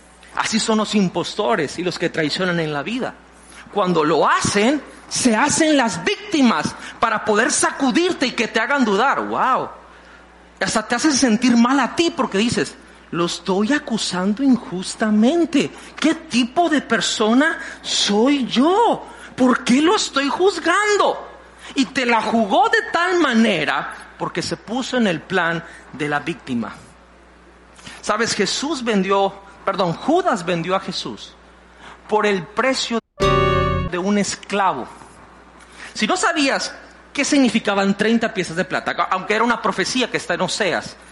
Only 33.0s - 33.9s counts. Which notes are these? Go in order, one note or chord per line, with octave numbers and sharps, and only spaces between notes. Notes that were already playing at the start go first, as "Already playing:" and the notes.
F#1 F2 G3 F#4 G4 C#5 D5 D#6